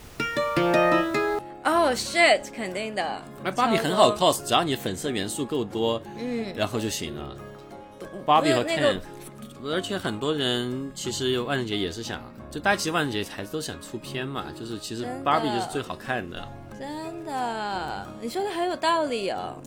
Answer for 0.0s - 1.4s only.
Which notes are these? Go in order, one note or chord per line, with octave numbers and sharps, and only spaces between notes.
A#4
D5
F3
D#5
E4
G#4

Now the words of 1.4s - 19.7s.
哦、shit，肯定的。而芭比很好 cos，只要你粉色元素够多，嗯，然后就行了。芭比和那个 Ken，而且很多人其实万圣节也是想，就大家其实万圣节还是都想出片嘛，就是其实芭比就是最好看的。真的，你说的很有道理哦。